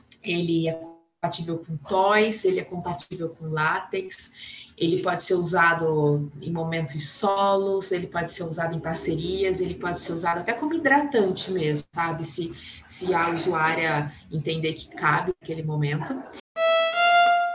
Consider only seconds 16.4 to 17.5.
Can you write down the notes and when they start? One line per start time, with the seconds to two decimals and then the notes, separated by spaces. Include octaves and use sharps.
16.58 E5
16.95 F5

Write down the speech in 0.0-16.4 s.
Ele é compatível com toys, ele é compatível com látex ele pode ser usado em momentos solos, ele pode ser usado em parcerias, ele pode ser usado até como hidratante mesmo, sabe? Se, se a usuária entender que cabe naquele momento.